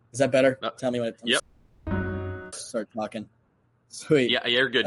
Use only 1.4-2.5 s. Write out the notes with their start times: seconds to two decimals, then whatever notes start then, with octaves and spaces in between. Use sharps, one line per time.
1.87 F#2 F#3 D#4